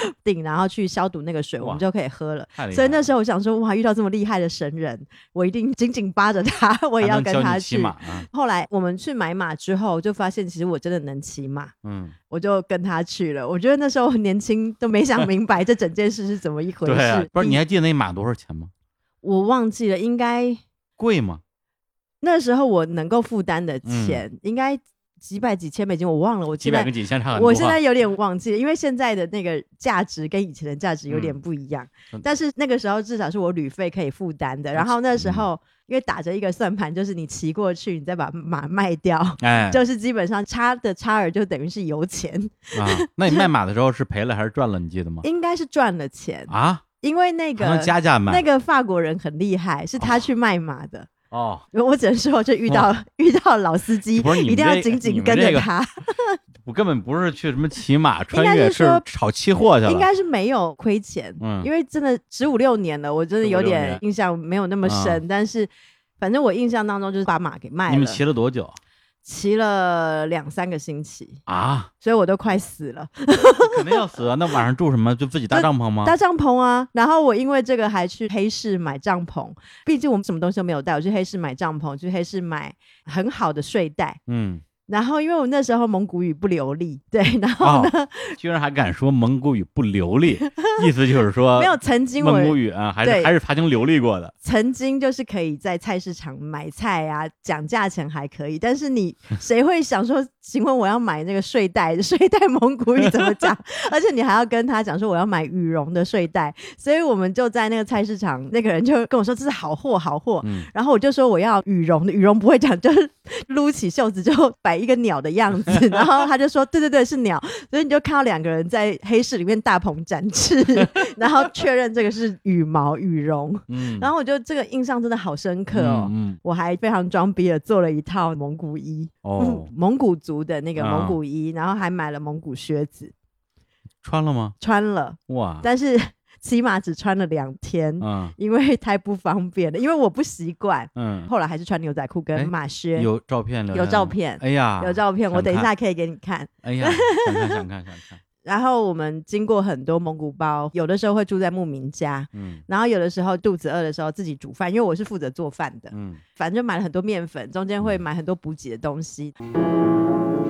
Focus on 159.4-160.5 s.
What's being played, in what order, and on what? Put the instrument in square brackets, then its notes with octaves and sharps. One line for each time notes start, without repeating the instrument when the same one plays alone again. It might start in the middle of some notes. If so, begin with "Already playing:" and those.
Already playing: [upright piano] A#2
[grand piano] E3 [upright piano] F3 G#3 C#4 F4
[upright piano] A#2
F3 G#3 C#4 F4
D3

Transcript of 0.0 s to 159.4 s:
定，然后去消毒那个水，我们就可以喝了。所以那时候我想说，哇，遇到这么厉害的神人，我一定紧紧扒着他， 我也要跟他去马。啊，后来我们去买马之后，就发现其实我真的能骑马，嗯，我就跟他去了。我觉得那时候很年轻，都没想明白这整件事是怎么一回事。对啊，不是你还记得那马多少钱吗？我忘记了，应该贵吗？那时候我能够负担的钱，应该几百几千美金，我忘了。我几百跟几千差很多啊。我现在有点忘记了，因为现在的那个价值跟以前的价值有点嗯不一样。嗯但是那个时候至少是我旅费可以负担的。然后那时候因为打着一个算盘，就是你骑过去，你再把马卖掉，哎， 就是基本上差的差额就等于是油钱，啊，那你卖马的时候是赔了还是赚了？你记得吗？应该是赚了钱，啊，因为那个。加价卖？那个法国人很厉害，是他去卖马的。哦，我只能说，就遇到遇到老司机，不是你一定要这紧紧跟着他。我根本不是去什么骑马穿 应该越，是说炒期货去了。应该是没有亏钱，嗯。因为真的十五六年了，我真的有点印象没有那么深，但是反正我印象当中就是把马给卖了，你们骑了多久骑了两三个星期，啊？所以我都快死了，肯定要死啊！那晚上住什么？就自己搭帐篷吗？搭帐篷啊，然后我因为这个还去黑市买帐篷，毕竟我们什么东西都没有带，我去黑市买帐篷，去黑市买很好的睡袋。嗯，然后，因为我那时候蒙古语不流利，对， 然后呢，哦，居然还敢说蒙古语不流利，意思就是说没有曾经蒙古语啊，还是还是曾经流利过的。曾经就是可以在菜市场买菜啊，讲价钱还可以，但是你 谁会想说，请问我要买那个睡袋，睡袋蒙古语怎么讲？而且你还要跟他讲说我要买羽绒的睡袋，所以我们就在那个菜市场，那个人就跟我说这是好货好货，嗯，然后我就说我要羽绒的，羽绒不会讲，就是撸起袖子就摆一个鸟的样子， 然后他就说对对对是鸟，所以你就看到两个人在黑市里面大鹏展翅，然后确认这个是羽毛羽绒。嗯，然后我觉得这个印象真的好深刻哦。嗯，嗯。我还非常装逼的做了一套蒙古衣，哦， 蒙古族的那个啊。蒙古衣，然后还买了蒙古靴子。穿了吗？穿了，哇，但是起码只穿了两天，嗯。因为太不方便了，因为我不习惯。嗯，后来还是穿牛仔裤哎跟马靴，有照片的有照片哎呀，有照片，我等一下可以给你看。哎呀，想看想看想看，然后我们经过很多蒙古包，有的时候会住在牧民家，嗯然后有的时候肚子饿的时候自己煮饭，因为我是负责做饭的，嗯，反正就买了很多面粉，中间会买很多补给的东西。